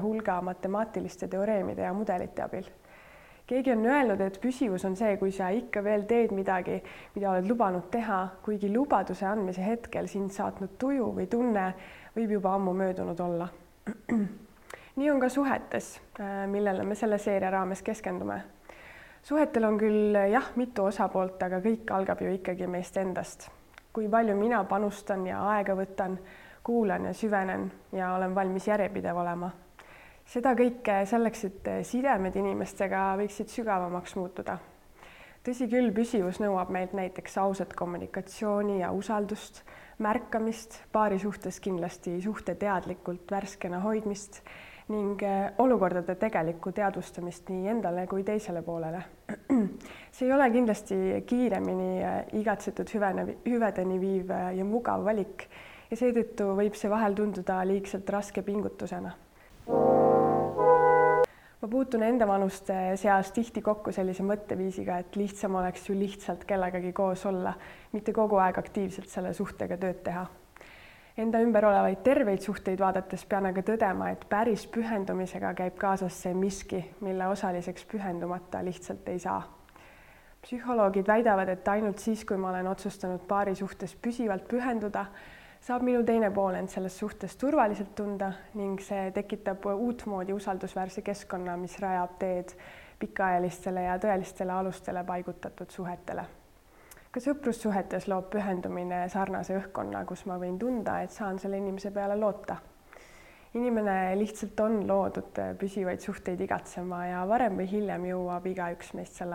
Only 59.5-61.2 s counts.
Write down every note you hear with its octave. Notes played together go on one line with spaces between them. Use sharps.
G#2 D#3 F3 A#3 C4
D#3 G#4 B4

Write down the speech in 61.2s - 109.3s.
Ma puutun enda vanuste seas tihti kokku sellise mõtteviisiga, et lihtsam oleks ju lihtsalt kellegagi koos olla, mitte kogu aeg aktiivselt selle suhtega tööd teha enda ümber olevaid terveid suhteid vaadates pean aga tõdema, et päris pühendumisega käib kaasas see miski, mille osaliseks pühendumata lihtsalt ei saa. psühholoogid väidavad, et ainult siis, kui ma olen otsustanud paari suhtes püsivalt pühenduda, saab minu teine pool end selles suhtes turvaliselt tunda ning see tekitab uutmoodi usaldusväärse keskkonna, mis rajab teed pikaajalistele ja tõelistele alustele paigutatud suhetele ka sõprussuhetes loob pühendumine sarnase õhkkonna, kus ma võin tunda, et saan selle inimese peale loota. inimene lihtsalt on loodud püsivaid suhteid igatsema ja varem või hiljem jõuab igaüks meist selle